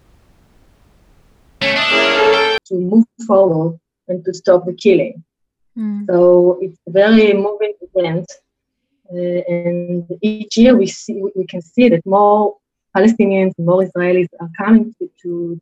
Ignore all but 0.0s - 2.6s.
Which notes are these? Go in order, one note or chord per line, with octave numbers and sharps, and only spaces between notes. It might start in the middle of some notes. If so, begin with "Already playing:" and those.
A3 C#4
D4 D#5 E5
A#3 C#4 E4 G#4
A4
G5